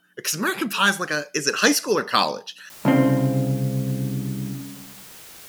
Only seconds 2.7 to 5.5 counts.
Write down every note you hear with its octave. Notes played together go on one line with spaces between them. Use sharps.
C2 C#3 C4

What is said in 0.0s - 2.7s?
because American Pie is like a. Is it high school or college?